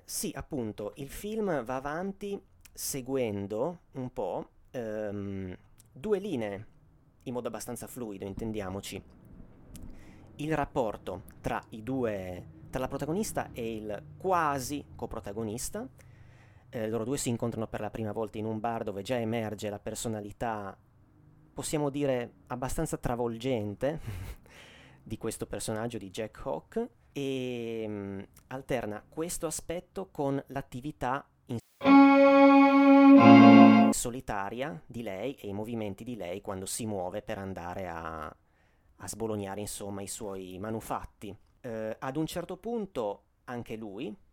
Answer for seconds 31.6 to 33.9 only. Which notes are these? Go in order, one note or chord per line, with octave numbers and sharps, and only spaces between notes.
C#4
A#2 A3 C#4 C5 F5